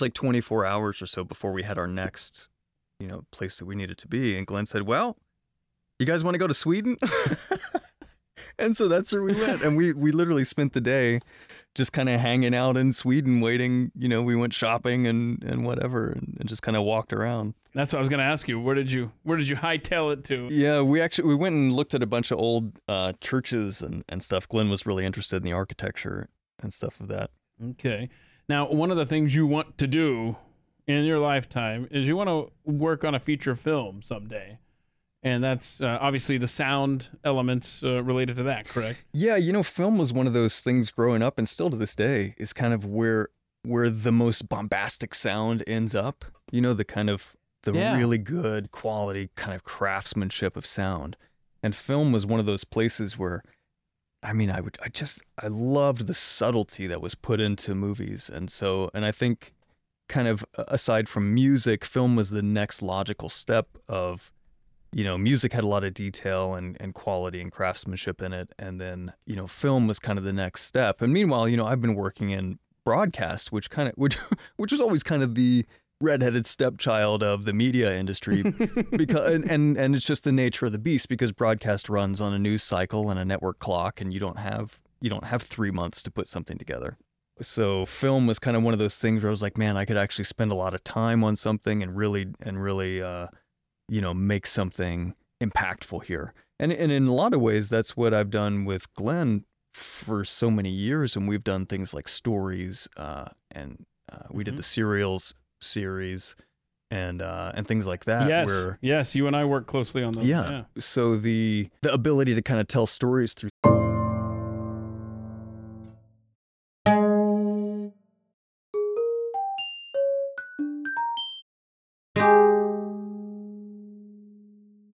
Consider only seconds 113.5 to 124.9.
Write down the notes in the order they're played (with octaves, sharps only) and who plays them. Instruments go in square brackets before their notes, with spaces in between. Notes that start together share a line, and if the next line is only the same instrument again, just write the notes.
[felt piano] F1 A2 D5 C6
[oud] G#3
[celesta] G#4
A#4
G5
F7
C#5
F#6
D4
G6
A#5
G7
[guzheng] G#3 G4